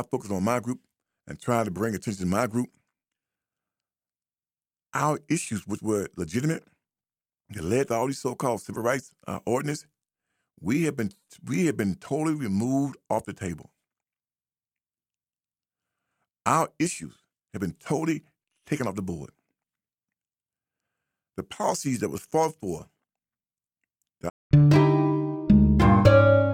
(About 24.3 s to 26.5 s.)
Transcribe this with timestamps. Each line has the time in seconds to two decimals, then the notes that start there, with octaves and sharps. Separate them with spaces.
24.53 D3
24.71 D#4 E4 G4
25.50 D2 G#3
25.80 G2 A#2 F4
26.05 G#2 C#4 D5